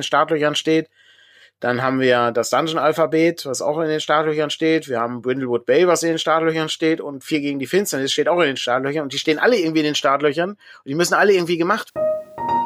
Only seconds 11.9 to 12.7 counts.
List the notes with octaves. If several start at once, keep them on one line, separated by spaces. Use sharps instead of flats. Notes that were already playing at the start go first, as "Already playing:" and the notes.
D#5
A#5
A#5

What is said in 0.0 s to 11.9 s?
Startlöchern steht. Dann haben wir das Dungeon Alphabet, was auch in den Startlöchern steht. Wir haben Brindlewood Bay, was in den Startlöchern steht. Und Vier gegen die Finsternis steht auch in den Startlöchern. Und die stehen alle irgendwie in den Startlöchern. Und die müssen alle irgendwie gemacht